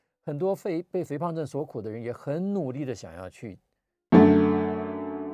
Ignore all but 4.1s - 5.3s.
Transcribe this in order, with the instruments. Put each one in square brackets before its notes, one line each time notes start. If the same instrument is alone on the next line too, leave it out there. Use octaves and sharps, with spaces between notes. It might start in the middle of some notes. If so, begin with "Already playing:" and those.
[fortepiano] F#2 D3 A3